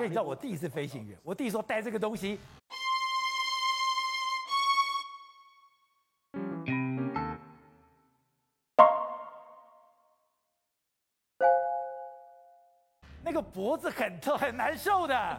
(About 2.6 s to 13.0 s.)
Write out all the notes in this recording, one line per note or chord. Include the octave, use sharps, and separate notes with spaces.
C6
C#6
F3 G3 C#4
E3
C3 B5 A#6 D#7
A#3 C#4 G4
D#2 A4
D#5 F5 A#5 C6 C#6
C5 F5 G#5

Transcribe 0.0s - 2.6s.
你知道我弟是飞行员，我弟说带这个东西。